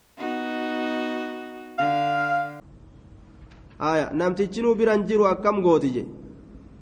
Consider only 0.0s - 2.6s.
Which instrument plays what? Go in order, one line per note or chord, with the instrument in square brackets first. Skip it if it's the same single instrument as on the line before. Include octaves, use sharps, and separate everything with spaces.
[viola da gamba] B3 D#4 F#4
[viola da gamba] D3 [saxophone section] F5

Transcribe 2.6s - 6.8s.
aya namtichinuu biran jiru akkam gooti je